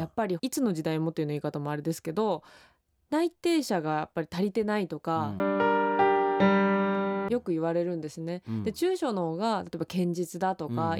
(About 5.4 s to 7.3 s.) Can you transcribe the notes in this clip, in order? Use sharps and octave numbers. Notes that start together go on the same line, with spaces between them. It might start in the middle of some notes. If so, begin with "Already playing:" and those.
Already playing: G3 D4
A#4
G4
G3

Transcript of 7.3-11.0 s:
よく言われるんですね。うん。で中小の方が例えば堅実だとか、うん。